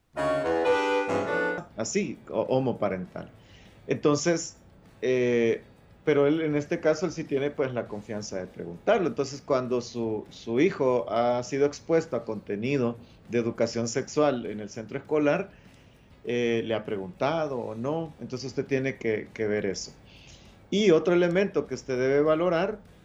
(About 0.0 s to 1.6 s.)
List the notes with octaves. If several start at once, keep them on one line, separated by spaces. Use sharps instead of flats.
D2 C#3 F4 F#4 G#4 D#5
E2 B3
D4 G4 G#4 B4
G2 B2 E3 G#3 C4 C#4
E2 F3 C#4 D4 A4 B4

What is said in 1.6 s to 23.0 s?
así, homoparental. Entonces, eh, pero él en este caso él sí tiene pues la confianza de preguntarlo. Entonces, cuando su, hijo ha sido expuesto a contenido de educación sexual en el centro escolar, eh, le ha preguntado o no, entonces usted tiene que, ver eso. Y otro elemento que usted debe valorar